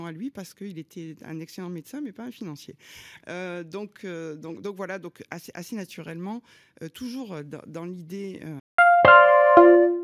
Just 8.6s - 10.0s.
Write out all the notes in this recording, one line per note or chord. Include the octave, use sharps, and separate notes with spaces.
F5
C5 D5 F5 C6
F4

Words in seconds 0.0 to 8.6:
à lui parce qu'il était un excellent médecin, mais pas un financier. Euh, donc, euh, donc, donc voilà, donc assez, naturellement, toujours dans, l'idée